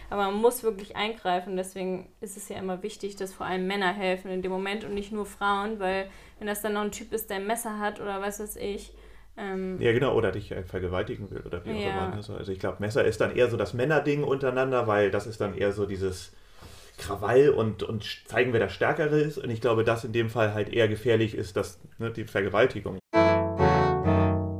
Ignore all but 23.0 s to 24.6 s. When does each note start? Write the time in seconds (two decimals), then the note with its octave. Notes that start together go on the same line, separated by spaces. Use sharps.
23.14 F#2 E3 A3 E4
23.59 E2 C#3 F#3 A3 F#4
24.03 F#2 D#3 A3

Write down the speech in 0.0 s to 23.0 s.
Aber man muss wirklich eingreifen. Deswegen ist es ja immer wichtig, dass vor allem Männer helfen in dem Moment und nicht nur Frauen, weil wenn das dann noch ein Typ ist, der ein Messer hat oder was weiß ich, ähm, Ja, genau, oder dich äh, vergewaltigen will oder wie auch Ja. immer. Also, also ich glaube, Messer ist dann eher so das Männerding untereinander, weil das ist dann eher so dieses Krawall und, und zeigen, wer der Stärkere ist. Und ich glaube, dass in dem Fall halt eher gefährlich ist, dass ne, die Vergewaltigung